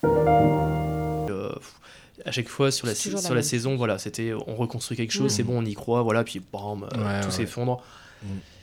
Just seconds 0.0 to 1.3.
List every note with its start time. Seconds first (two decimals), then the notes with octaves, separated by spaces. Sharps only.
0.03 D#2 D#3 A#4
0.16 D5
0.26 F5
0.40 D#2 D#3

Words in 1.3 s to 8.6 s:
euh, à chaque fois sur la, sur la saison, voilà, c'était on reconstruit quelque chose, Mm. c'est bon, on y croit, voilà, puis bam, euh, Ouais, tout s'effondre. Mm.